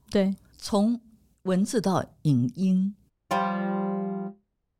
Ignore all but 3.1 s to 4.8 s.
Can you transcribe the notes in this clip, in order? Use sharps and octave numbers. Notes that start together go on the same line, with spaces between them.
F3 G3 F4